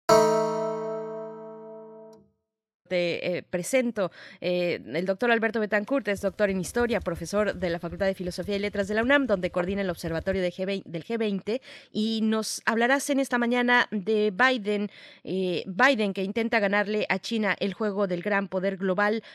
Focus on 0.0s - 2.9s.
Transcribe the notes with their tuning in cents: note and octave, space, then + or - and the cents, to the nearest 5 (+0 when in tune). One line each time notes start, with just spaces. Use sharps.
E3 -5 A3 +0 D#4 +15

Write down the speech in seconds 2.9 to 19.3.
te eh, presento. Eh, el doctor Alberto Betancourt es doctor en Historia, profesor de la Facultad de Filosofía y Letras de la UNAM, donde coordina el Observatorio de G20, del G20 y nos hablarás en esta mañana de Biden, eh, Biden que intenta ganarle a China el juego del gran poder global.